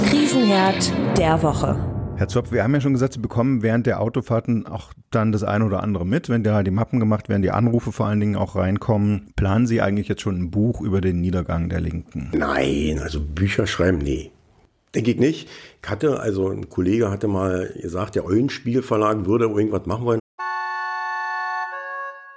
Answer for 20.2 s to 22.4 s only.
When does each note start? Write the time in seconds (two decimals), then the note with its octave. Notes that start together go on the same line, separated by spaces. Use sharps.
20.39 F#4 F#5 A5
21.72 C#5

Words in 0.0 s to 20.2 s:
Krisenherd der Woche. Herr Zopf, wir haben ja schon gesagt, Sie bekommen während der Autofahrten auch dann das eine oder andere mit, wenn da die Mappen gemacht werden, die Anrufe vor allen Dingen auch reinkommen. Planen Sie eigentlich jetzt schon ein Buch über den Niedergang der Linken? Nein, also Bücher schreiben, nee. Denke ich nicht. Ich hatte, also ein Kollege hatte mal gesagt, der Eulenspiegel Verlag würde irgendwas machen wollen,